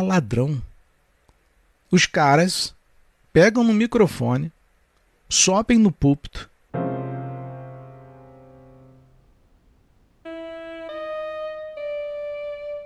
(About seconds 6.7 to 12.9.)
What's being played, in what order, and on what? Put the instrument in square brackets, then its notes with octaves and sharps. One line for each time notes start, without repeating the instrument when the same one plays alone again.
[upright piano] C3 F3 G#3 C#4 A#4 C5
[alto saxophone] E4
D#5
D5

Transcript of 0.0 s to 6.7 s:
ladrão. Os caras pegam no microfone, sobem no púlpito,